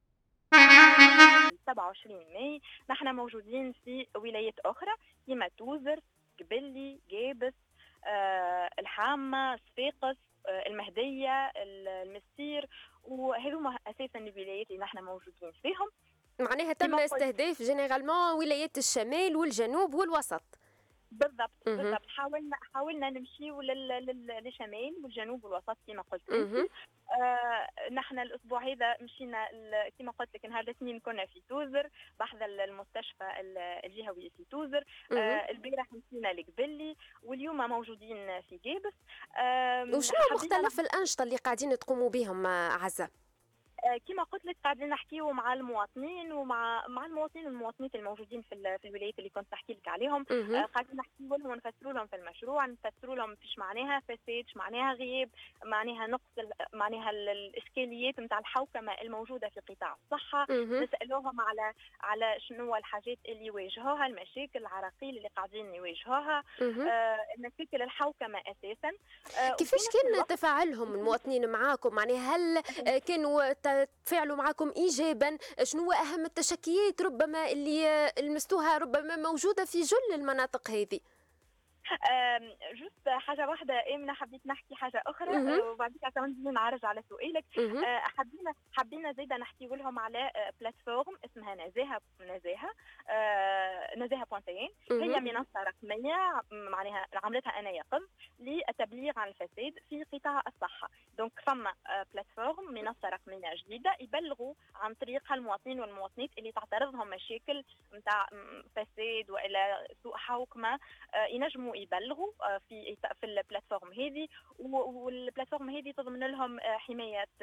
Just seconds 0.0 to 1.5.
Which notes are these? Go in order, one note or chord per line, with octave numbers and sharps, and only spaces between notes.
D#4
C#4
C#4
D#4
C#4
D#4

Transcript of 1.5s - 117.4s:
27 ماي. نحن موجودين في ولايات أخرى كما توزر قبلي جابس آه الحامة صفاقس آه المهدية المسير. وهذوما أساسا الولايات اللي نحن موجودين فيهم. معناها تم استهداف généralement ولايات الشمال والجنوب والوسط. بالضبط بالضبط. حاولنا حاولنا نمشيو للشمال والجنوب والوسط كما قلت. انت آه نحن الأسبوع هذا مشينا كما قلت لك نهار الاثنين كنا في توزر بحذا المستشفى الجهوي في توزر. آه البارح مشينا لقبلي واليوم موجودين في جابس آه وشنو مختلف الأنشطة اللي قاعدين تقوموا بهم عزة؟ آه، كما قلت لك قاعدين نحكيو مع المواطنين ومع مع المواطنين والمواطنات الموجودين في, في الولايات اللي كنت نحكي لك عليهم. آه، قاعدين نحكيو لهم ونفسروا لهم في المشروع نفسروا لهم فيش معناها فساد معناها غياب معناها نقص معناها الإشكاليات نتاع الحوكمة الموجودة في قطاع الصحة. نسألوهم على على شنو الحاجات اللي يواجهوها المشاكل العراقيل اللي قاعدين يواجهوها آه مشاكل الحوكمة أساسا. آه كيفاش كان تفاعلهم المواطنين معاكم؟ معناها هل كانوا تفاعلوا معكم ايجابا. شنو أهم التشكيات ربما اللي لمستوها ربما موجودة في جل المناطق هذه؟ juste حاجة واحدة امنه حبيت نحكي حاجة أخرى وبعد كده نعرج على سؤالك. أه، حبينا حبينا زيدا نحكي لهم على plateforme أه، اسمها نزاهة نزاهة أه، نزاهة point tn هي منصة رقمية معناها عملتها أنا يقظ للتبليغ عن الفساد في قطاع الصحة. donc فما plateforme منصة رقمية جديدة يبلغوا عن طريقها المواطنين والمواطنات اللي تعترضهم مشاكل نتاع فساد والا سوء حوكمة ينجموا يبلغوا آه، في في ال plateforme هذه. وال plateforme هذه تضمن لهم آه، حماية